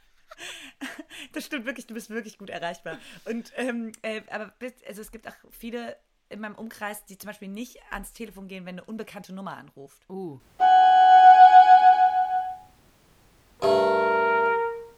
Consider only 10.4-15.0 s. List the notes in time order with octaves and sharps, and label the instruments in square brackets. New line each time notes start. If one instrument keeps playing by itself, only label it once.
[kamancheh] F#5 G#5
[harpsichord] G2 A3 [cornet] A#4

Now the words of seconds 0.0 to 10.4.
Das stimmt wirklich, du bist wirklich gut erreichbar. Und ähm, äh, aber bist, also es gibt auch viele in meinem Umkreis, die zum Beispiel nicht ans Telefon gehen, wenn eine unbekannte Nummer anruft. Uh.